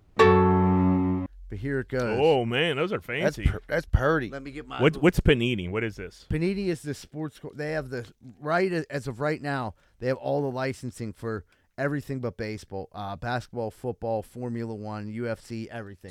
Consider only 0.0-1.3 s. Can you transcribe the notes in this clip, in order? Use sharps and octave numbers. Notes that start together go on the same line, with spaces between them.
F#2 F#4 A4 C#5